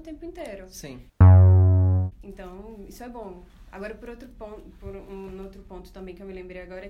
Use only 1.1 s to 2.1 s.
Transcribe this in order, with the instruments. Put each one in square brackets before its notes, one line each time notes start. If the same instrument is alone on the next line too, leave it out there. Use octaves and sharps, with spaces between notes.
[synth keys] F#2